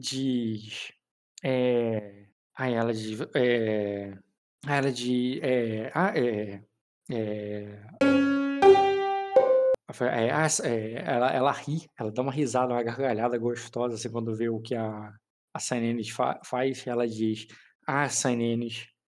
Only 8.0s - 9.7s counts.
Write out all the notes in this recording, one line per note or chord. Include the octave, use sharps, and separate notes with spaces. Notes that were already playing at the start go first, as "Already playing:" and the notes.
C#4
G4
C5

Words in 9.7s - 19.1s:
é, é, ela, ela ri, ela dá uma risada, uma gargalhada gostosa assim, quando vê o que a, a Sainenes fa faz. Ela diz: Ah, Sainenes,